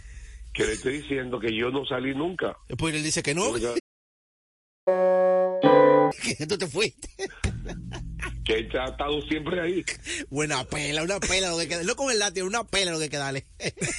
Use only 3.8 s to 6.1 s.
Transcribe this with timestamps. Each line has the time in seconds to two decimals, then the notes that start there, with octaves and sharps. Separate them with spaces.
4.88 F#3
5.63 D3 C4 B4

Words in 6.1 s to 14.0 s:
que tú te fuiste. Que él ha estado siempre ahí. Buena pela, una pela lo que queda. No con el látigo, una pela lo que queda, dale.